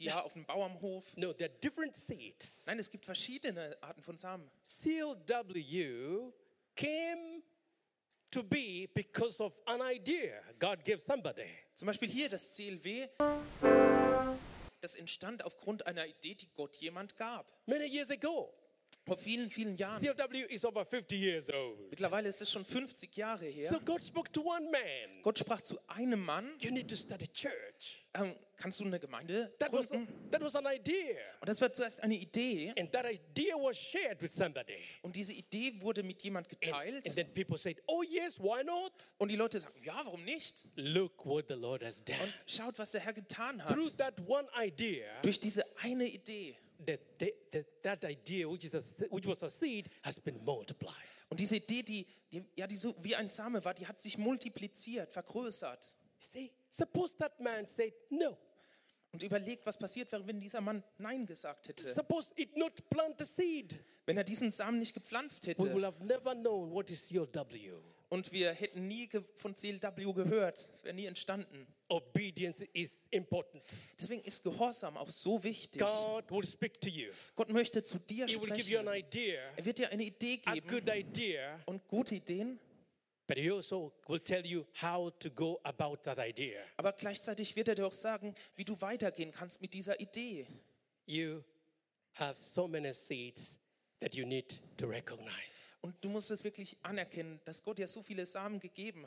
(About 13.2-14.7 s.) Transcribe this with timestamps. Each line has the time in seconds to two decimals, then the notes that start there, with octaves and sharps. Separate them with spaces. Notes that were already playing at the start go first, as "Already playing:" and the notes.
Already playing: D4
13.62 G2 D3 A3 C4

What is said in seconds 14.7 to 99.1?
das entstand aufgrund einer Idee, die Gott jemand gab. Many years ago. Vor vielen, vielen Jahren. CLW is over 50 years old. Mittlerweile ist es schon 50 Jahre her. So God spoke to one man. Gott sprach zu einem Mann, You need to start a church. ähm, kannst du eine Gemeinde That was, gründen? that was an idea. Und das war zuerst eine Idee. And that idea was shared with somebody. Und diese Idee wurde mit jemand And, geteilt. and then people said, Oh, yes, why not? Und die Leute sagen, ja, warum nicht? Look what the Lord has done. Und schaut, was der Herr getan hat. Through that one idea, Durch diese eine Idee. That, that, that, that idea, which, is a, which was a seed, has been multiplied. Und diese Idee, die, die, ja, die so wie ein Same war, die hat sich multipliziert, vergrößert. See, suppose that man said no. Und überlegt, was passiert wäre, wenn dieser Mann Nein gesagt hätte. Suppose it not plant the seed. Wenn er diesen Samen nicht gepflanzt We will hätte. have never known what is CLW. Und wir hätten nie von CLW gehört, wäre nie entstanden. Obedience is important. Deswegen ist Gehorsam auch so wichtig. God will speak to you. Gott möchte zu dir He will give you an sprechen. idea, Er wird dir eine Idee a geben good idea, und gute Ideen, but He also will tell you how to go about that idea. aber gleichzeitig wird er dir auch sagen, wie du weitergehen kannst mit dieser Idee. You have so many seeds that you need to recognize. Und du musst es wirklich anerkennen, dass Gott dir so viele Samen gegeben